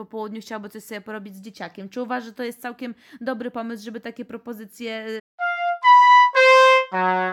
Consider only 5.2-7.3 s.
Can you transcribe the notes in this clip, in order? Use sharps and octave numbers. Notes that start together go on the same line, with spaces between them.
F5
B5
C5
F#3